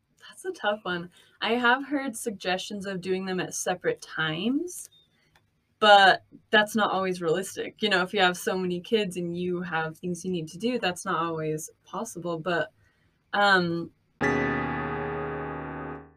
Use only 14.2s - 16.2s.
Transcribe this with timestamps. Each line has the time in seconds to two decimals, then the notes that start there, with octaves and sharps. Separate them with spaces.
14.21 D#2 B2 C#4 G#4 A6 B6